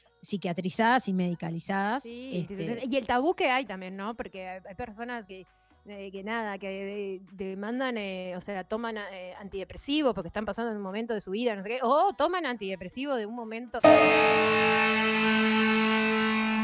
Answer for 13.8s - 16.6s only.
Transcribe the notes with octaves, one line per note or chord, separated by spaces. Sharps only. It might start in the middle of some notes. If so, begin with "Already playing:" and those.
A3 D#4 A4 G#5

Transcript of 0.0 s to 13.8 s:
psiquiatrizadas y medicalizadas. Sí, Este, y el tabú que hay también, ¿no? Porque hay personas que, eh, que nada, que de- demandan, eh, o sea, toman eh, antidepresivo porque están pasando en un momento de su vida, no sé qué, o toman antidepresivo de un momento